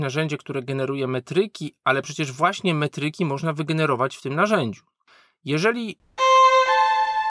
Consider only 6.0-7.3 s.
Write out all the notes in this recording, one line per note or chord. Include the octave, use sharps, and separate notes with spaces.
C5
A5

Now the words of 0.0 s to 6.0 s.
narzędzie, które generuje metryki, ale przecież właśnie metryki można wygenerować w tym narzędziu. Jeżeli